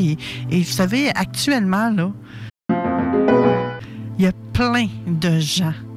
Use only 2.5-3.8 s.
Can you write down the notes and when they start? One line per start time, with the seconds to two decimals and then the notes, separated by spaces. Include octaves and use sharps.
2.69 F3
2.84 F2
2.98 F2
3.13 G#3
3.28 B2 B4
3.43 B1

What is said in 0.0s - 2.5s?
Et, et vous savez, actuellement, là,